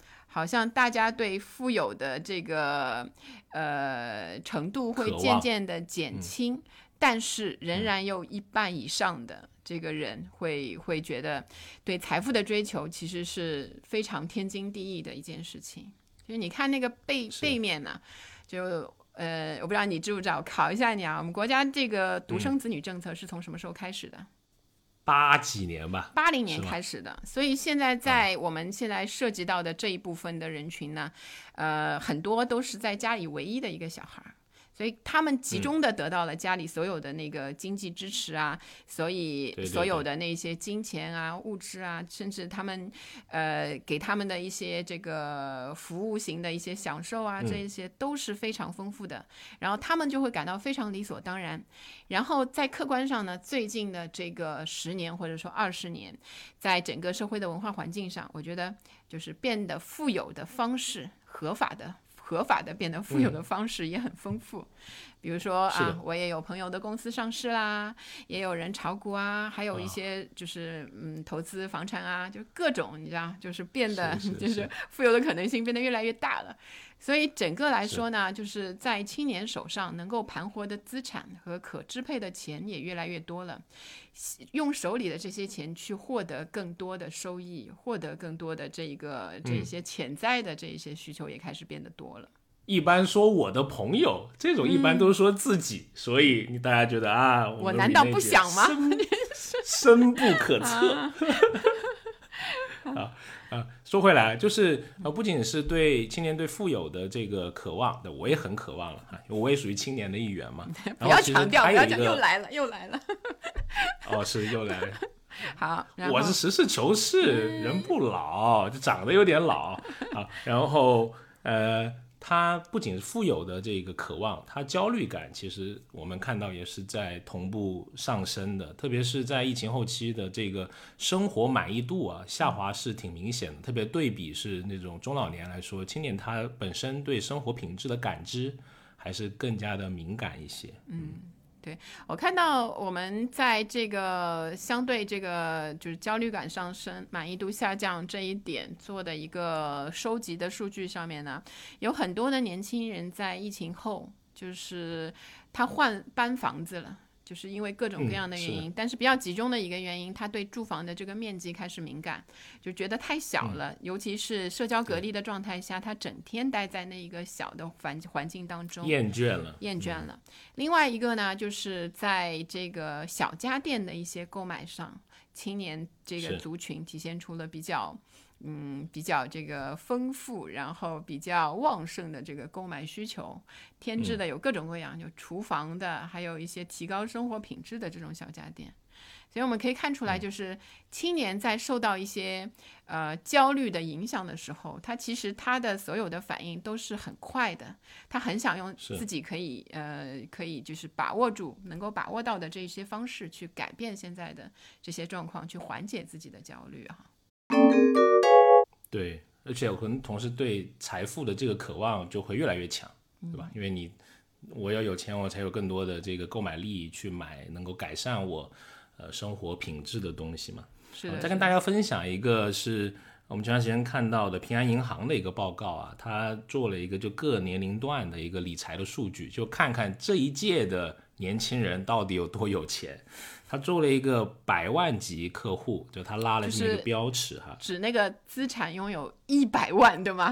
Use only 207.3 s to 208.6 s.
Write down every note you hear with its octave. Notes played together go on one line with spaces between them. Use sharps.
A#3 C4 C#4 A4 D5 G5
C4 G#4 A#4
F#4 A#4 D5 D6
G#4 B4 C#5 F5 G#5 C#6